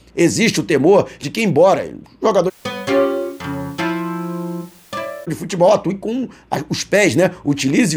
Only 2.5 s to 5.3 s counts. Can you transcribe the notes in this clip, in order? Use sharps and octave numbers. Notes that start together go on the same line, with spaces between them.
B3
C#4 F4 G4
F2 C#3
F3 E4 F4
E4 D5